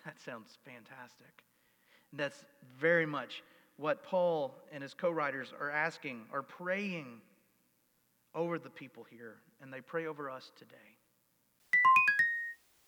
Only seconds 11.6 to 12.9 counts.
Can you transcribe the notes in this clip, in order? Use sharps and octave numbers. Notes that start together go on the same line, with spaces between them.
B6
C6
D#7
G#6
A#6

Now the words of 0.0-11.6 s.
That sounds fantastic. That's very much what Paul and his co writers are asking, are praying. over the people here, and they pray over us today.